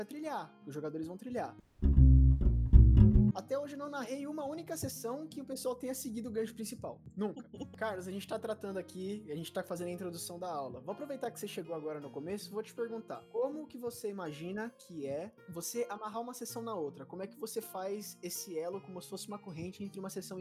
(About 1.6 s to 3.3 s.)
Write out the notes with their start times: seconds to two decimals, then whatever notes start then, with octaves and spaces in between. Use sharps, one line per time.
1.82 C#2 F3
1.97 C2 B2
2.41 D#1 A#1
2.73 B1 A2
2.97 G#2 F#3
3.14 B2 G#3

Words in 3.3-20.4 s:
Até hoje eu não narrei uma única sessão que o pessoal tenha seguido o gancho principal. Nunca. Carlos, a gente tá tratando aqui, a gente tá fazendo a introdução da aula. Vou aproveitar que você chegou agora no começo, vou te perguntar: como que você imagina que é você amarrar uma sessão na outra? Como é que você faz esse elo como se fosse uma corrente entre uma sessão